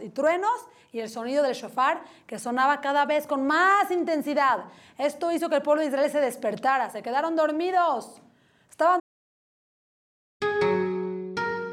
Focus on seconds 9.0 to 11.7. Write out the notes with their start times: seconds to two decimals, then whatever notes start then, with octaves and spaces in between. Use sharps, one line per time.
10.42 G#4
10.61 F#3
11.37 A#4